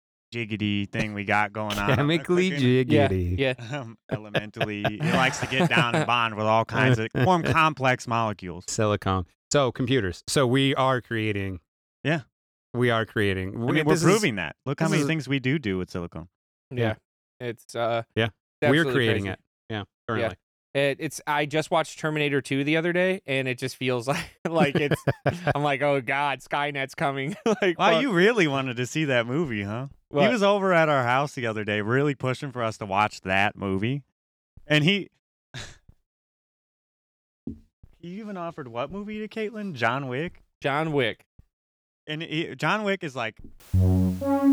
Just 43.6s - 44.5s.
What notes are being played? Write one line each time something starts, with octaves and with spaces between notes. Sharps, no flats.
F#2
C#4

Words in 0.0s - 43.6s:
jiggity thing we got going on. Chemically Freaking, yeah, yeah. um, elementally, he likes to get down and bond with all kinds of form complex molecules. Silicone. So computers. So we are creating. Yeah. We are creating. I mean, we're this is- proving that. Look how many is- things we do do with silicone. Yeah. It's uh Yeah. it's we're creating crazy. it. Yeah. Currently. It, it's I just watched Terminator 2 the other day and it just feels like like it's I'm like, "Oh god, Skynet's coming." like Wow, fuck. you really wanted to see that movie, huh? What? He was over at our house the other day, really pushing for us to watch that movie, and he he even offered what movie to Caitlin? John Wick, John Wick. and he, John Wick is like.